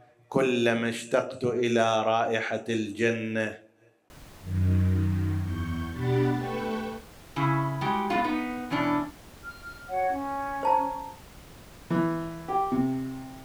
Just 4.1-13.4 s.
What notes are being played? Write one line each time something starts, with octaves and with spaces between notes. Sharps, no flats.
F#2 D#3
E2 C#6 G6
B2 D4 G4 F#5 B5 A6
A3 A4 B4 G5 C#6
C#3 C#4 E4
G3 G#3 F#4 G4
A2 G#3 B3 C#4 F4
B3 D#4
B2 E3 C#4 D4
F6
F#4 C#5 F#5
C#4
C5 A5 A#5
E3
G4
C3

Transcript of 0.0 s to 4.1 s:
كلما اشتقت إلى رائحة الجنة